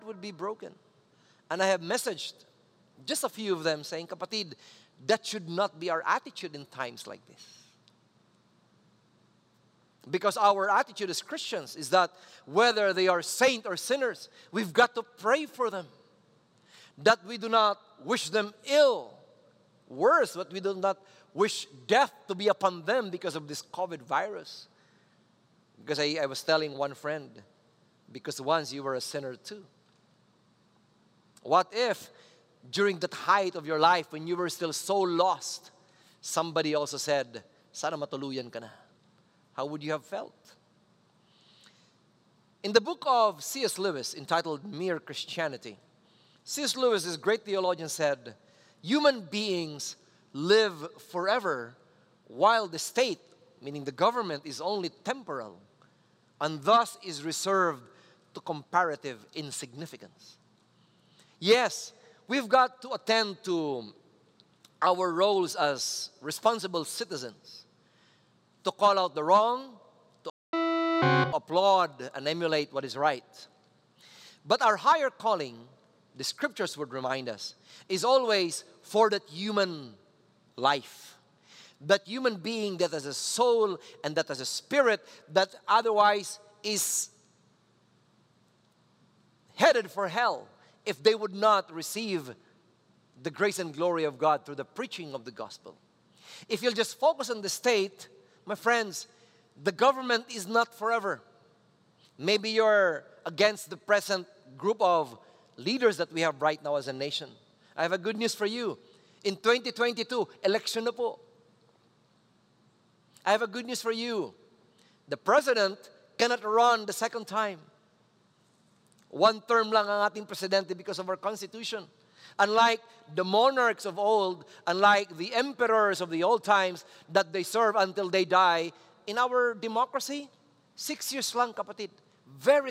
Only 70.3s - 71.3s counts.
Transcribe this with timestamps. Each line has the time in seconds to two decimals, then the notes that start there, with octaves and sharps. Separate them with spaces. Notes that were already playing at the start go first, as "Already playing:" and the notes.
70.53 E4
71.02 C#3 C4 F#4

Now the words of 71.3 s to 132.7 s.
applaud and emulate what is right. But our higher calling, the scriptures would remind us, is always for that human life that human being that has a soul and that has a spirit that otherwise is headed for hell if they would not receive the grace and glory of God through the preaching of the gospel. If you'll just focus on the state, my friends, the government is not forever. Maybe you're against the present group of leaders that we have right now as a nation. I have a good news for you. In 2022, election na po. I have a good news for you. The president cannot run the second time. One term lang ang ating presidente because of our constitution. Unlike the monarchs of old, unlike the emperors of the old times that they serve until they die, in our democracy, six years lang kapatid. Very